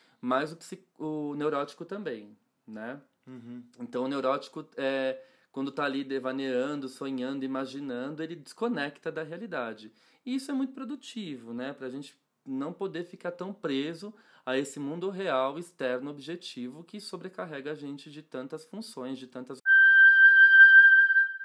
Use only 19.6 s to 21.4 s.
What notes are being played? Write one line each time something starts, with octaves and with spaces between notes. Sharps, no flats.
G6